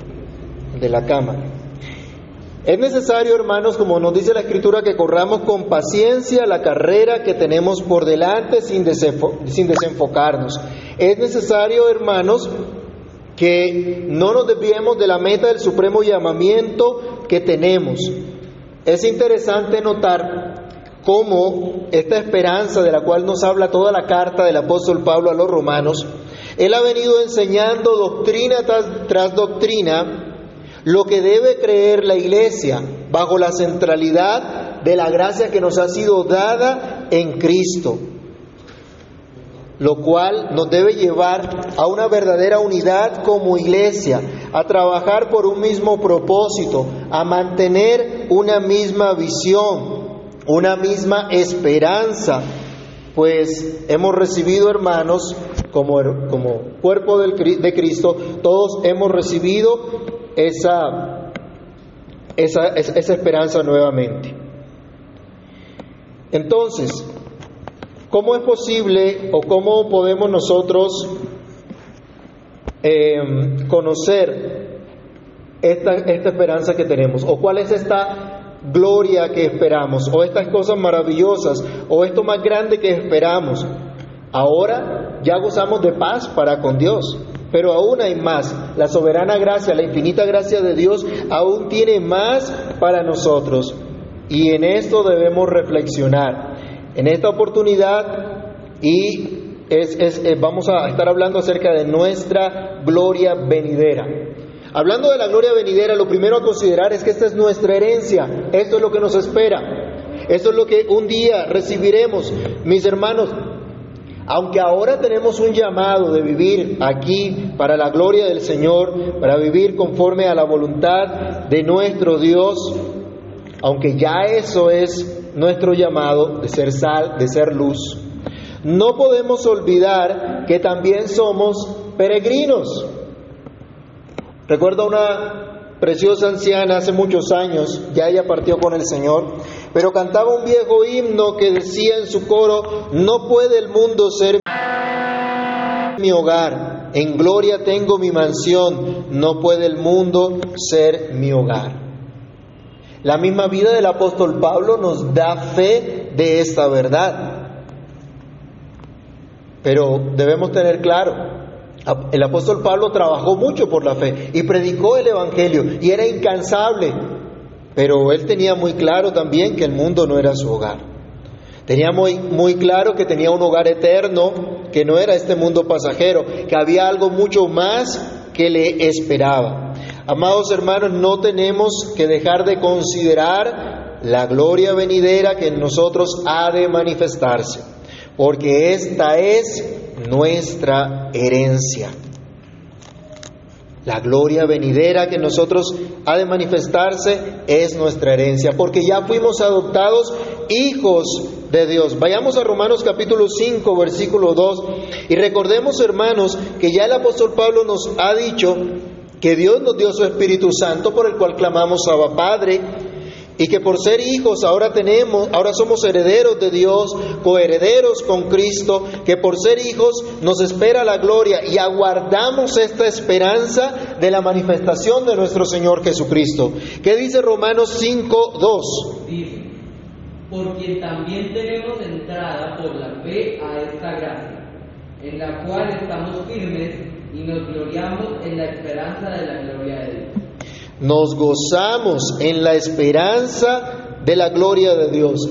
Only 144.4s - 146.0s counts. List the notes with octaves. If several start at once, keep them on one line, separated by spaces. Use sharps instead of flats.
F3 B3